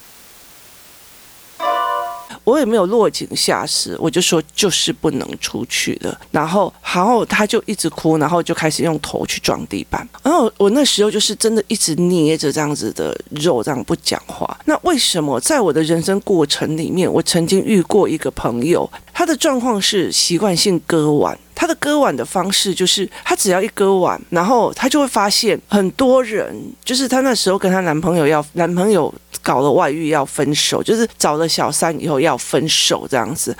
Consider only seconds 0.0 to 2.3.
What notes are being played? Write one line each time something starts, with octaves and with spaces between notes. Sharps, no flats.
E4 F4 B4 D5